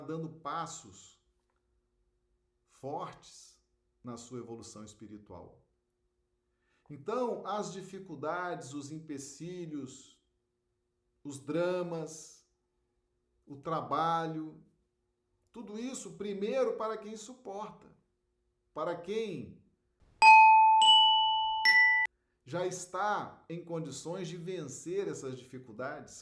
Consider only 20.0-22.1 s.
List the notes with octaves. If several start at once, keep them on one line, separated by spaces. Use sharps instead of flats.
A5
F#7
B6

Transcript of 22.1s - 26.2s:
já está em condições de vencer essas dificuldades